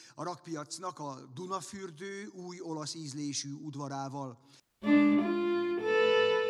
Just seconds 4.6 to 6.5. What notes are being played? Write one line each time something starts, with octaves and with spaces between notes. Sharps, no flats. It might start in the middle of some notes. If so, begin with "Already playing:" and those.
G#3 D4
F4
A4 B4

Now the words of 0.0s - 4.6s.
a rakpiacnak a Dunafürdő új olasz ízlésű udvarával,